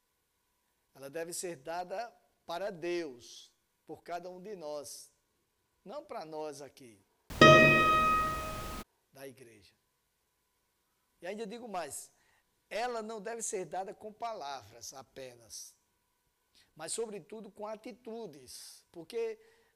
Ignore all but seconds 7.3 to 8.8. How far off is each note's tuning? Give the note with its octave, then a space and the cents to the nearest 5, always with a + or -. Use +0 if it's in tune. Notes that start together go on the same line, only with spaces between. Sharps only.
D#5 +20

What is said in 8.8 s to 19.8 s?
da igreja. E ainda digo mais, ela não deve ser dada com palavras apenas, mas sobretudo com atitudes, porque